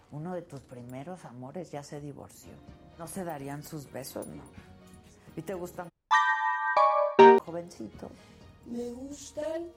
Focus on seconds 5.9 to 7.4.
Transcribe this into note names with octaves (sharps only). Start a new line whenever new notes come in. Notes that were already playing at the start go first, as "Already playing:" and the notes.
A5 B5 D6 G6 A#6
D5 D#5 G#5 B5 C#6 D6
A#3 G4 A#4 D#5 F#5 A#5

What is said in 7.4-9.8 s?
jovencitos? Me gustan.